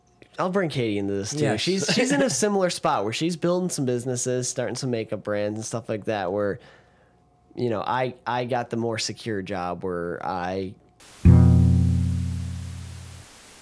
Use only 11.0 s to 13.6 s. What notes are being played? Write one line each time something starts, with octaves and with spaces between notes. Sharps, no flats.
F2 B2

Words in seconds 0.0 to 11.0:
I'll bring Katie into this too. Yes. She's she's in a similar spot where she's building some businesses, starting some makeup brands and stuff like that. Where, you know, I I got the more secure job where I,